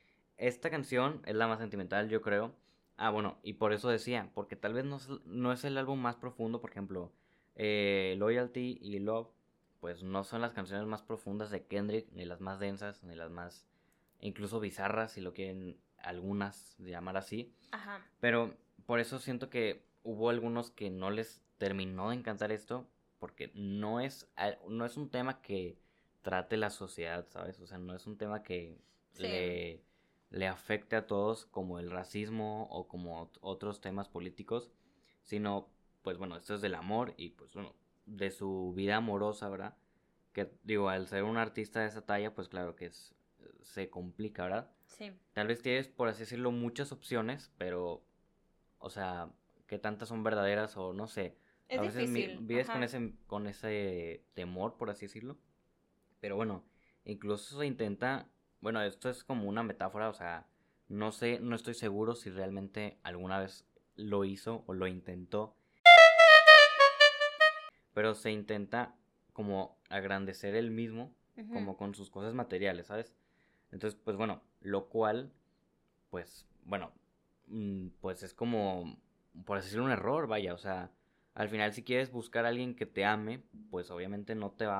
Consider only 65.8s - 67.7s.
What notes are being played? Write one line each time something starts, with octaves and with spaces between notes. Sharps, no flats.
F5
E5
E5
D#5
D#5
D5
C#5
D5
D5
D#5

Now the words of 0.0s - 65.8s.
Esta canción es la más sentimental, yo creo. Ah, bueno, y por eso decía, porque tal vez no es, el álbum más profundo, por ejemplo, eh, Loyalty y Love, pues no son las canciones más profundas de Kendrick, ni las más densas, ni las más incluso bizarras, si lo quieren algunas llamar así. Ajá. Pero por eso siento que hubo algunos que no les terminó de encantar esto, porque no es, no es un tema que trate la sociedad, ¿sabes? O sea, no es un tema que le le afecte a todos como el racismo o como otros temas políticos, sino, pues bueno, esto es del amor y pues bueno, de su vida amorosa, ¿verdad? Que digo, al ser un artista de esa talla, pues claro que es, se complica, ¿verdad? Sí. Tal vez tienes, por así decirlo, muchas opciones, pero, o sea, qué tantas son verdaderas o no sé. Es a veces vives con ese, con ese temor, por así decirlo. Pero bueno, incluso se intenta bueno, esto es como una metáfora, o sea, no sé, no estoy seguro si realmente alguna vez lo hizo o lo intentó,